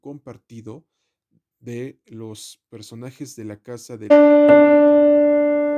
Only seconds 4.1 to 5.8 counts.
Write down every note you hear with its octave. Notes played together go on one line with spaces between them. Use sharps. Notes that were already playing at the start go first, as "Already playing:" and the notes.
Already playing: D4
D4